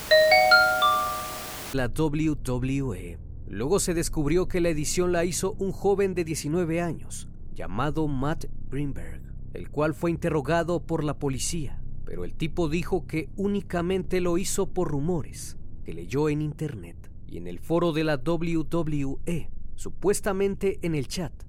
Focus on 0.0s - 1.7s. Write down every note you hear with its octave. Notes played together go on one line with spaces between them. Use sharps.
D#5
F#5
F6
D6